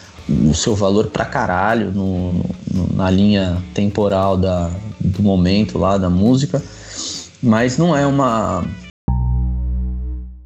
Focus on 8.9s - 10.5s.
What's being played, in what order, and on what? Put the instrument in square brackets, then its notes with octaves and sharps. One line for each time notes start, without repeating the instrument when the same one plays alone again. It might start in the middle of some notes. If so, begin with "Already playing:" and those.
[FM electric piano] B1